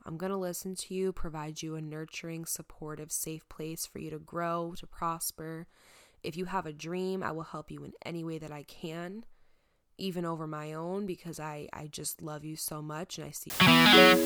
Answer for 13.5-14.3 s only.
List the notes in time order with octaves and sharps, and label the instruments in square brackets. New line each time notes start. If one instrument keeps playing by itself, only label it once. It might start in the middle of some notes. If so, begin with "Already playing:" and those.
[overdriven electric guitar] F#3
[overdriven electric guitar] E3 [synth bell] B3
[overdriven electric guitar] G#3
[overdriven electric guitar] F#3 [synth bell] E4 G#4 C#5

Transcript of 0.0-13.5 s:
I'm going to listen to you, provide you a nurturing, supportive, safe place for you to grow, to prosper. If you have a dream, I will help you in any way that I can, even over my own, because I, I just love you so much and I see